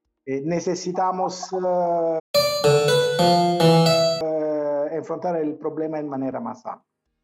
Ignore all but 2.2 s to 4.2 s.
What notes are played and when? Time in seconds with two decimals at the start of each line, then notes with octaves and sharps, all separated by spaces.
2.35 D5
2.64 D3
2.88 B4
3.19 F3
3.60 E3
3.86 E5